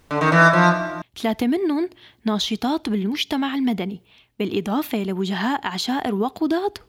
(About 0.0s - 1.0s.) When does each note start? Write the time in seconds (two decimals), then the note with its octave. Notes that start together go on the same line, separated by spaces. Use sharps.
0.11 D3
0.21 D#3
0.32 E3
0.53 F3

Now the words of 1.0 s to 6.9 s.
ثلاثة منهم ناشطات بالمجتمع المدني بالإضافة لوجهاء عشائر وقضاة